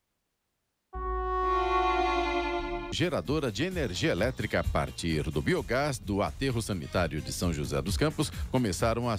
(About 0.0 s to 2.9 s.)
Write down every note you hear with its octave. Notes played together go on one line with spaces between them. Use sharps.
A1 F#4
D4 F4
D#1